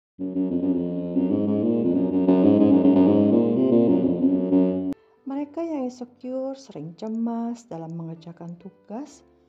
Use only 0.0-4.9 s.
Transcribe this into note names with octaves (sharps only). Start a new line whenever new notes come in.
F#2
F#2
F2
F#2
F2
F#2
G#2
G#2
A#2
F2
F#2
F#2
F#2
G#2
G#2
F#2
F#2
F#2
G#2
A#2
C3
A#2
F#2
F2
F2
F#2
F#2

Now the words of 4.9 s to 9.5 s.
Mereka yang insecure sering cemas dalam mengerjakan tugas